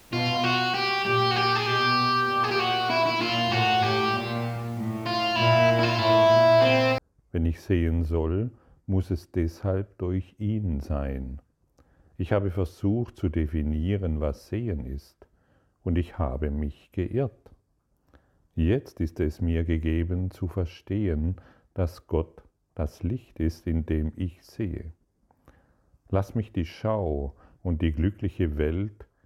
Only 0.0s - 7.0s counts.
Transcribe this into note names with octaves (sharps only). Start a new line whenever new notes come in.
B2 F4
F#4
G4
A#2 G4
F#4
G4
G#4
B2 G4
A#2
G#4
G4
F#4
E4
E4
A#2 F4
A2 F#4
A2 G4
A#2
A2
F4
A#2 E4
E4
F4
A2 E4
A#2
C4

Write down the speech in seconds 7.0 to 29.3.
Wenn ich sehen soll, muss es deshalb durch ihn sein. Ich habe versucht zu definieren, was Sehen ist, und ich habe mich geirrt. Jetzt ist es mir gegeben zu verstehen, dass Gott das Licht ist, in dem ich sehe. Lass mich die Schau und die glückliche Welt,